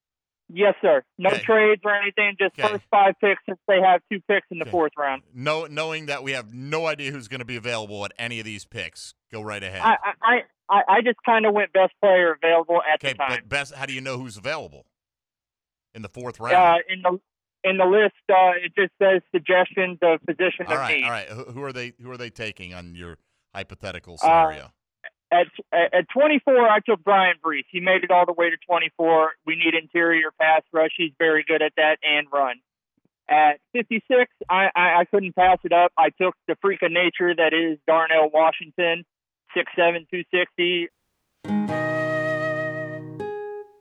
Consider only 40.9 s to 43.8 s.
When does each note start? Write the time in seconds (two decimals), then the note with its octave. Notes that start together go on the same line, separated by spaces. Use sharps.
41.44 D#3 G#3
41.68 B2 D#3 D#5 G#5
43.20 G#4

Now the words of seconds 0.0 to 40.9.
Yes, sir. No Okay. trades or anything. Just Okay. first five picks since they have two picks in the fourth round. No, knowing that we have no idea who's going to be available at any of these picks. Go right ahead. I, I, I, I just kind of went best player available at okay, the time. but best. How do you know who's available in the fourth round? Uh, in the in the list, uh, it just says suggestions of position all of right, need. all right. Who are they? Who are they taking on your hypothetical Uh, scenario? At at 24, I took Bryan Bresee. He made it all the way to 24. We need interior pass rush. He's very good at that and run. At 56, I, I, I couldn't pass it up. I took the freak of nature that is Darnell Washington, 6'7", 260.